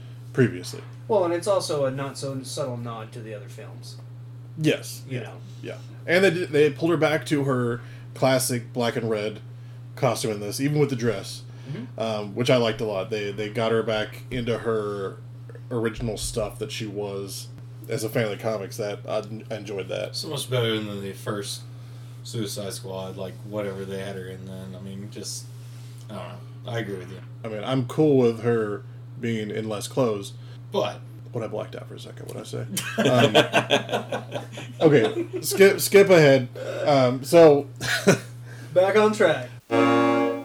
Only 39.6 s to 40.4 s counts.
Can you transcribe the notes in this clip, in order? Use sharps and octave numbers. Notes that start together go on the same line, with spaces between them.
A#2 C#4